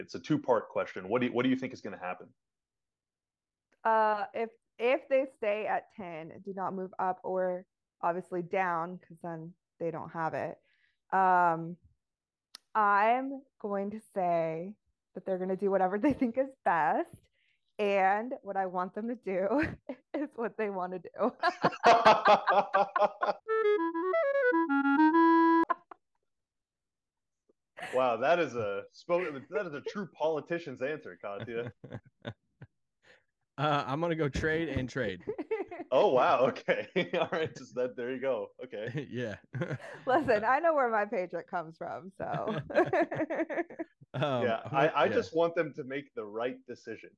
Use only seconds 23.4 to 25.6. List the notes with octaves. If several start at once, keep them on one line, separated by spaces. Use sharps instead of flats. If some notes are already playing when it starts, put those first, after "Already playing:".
A4
G#4
E4
E4
F#4
E5
C#5
C#5
B4
E4
C#4
C#4
D#4
E4